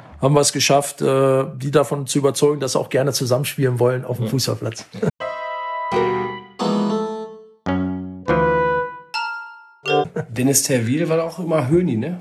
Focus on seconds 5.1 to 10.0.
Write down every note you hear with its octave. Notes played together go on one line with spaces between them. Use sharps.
C5 D#5 E5 B5
D#2 B2 G3 F#4 A#4 G5
E3 F3 G#3 A#3 B3 F#4
A3
F#2 C#4
D2 E3 F3 B4
A5 A#5 F6
D3 G4 A#4 C5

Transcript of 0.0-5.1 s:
haben wir es geschafft, äh, die davon zu überzeugen, dass sie auch gerne zusammenspielen wollen auf dem Fußballplatz.